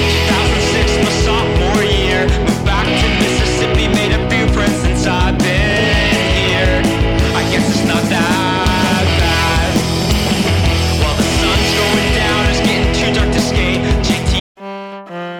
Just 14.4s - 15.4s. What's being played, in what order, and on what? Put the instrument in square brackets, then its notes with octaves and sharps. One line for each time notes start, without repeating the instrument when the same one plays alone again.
[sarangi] G3
F3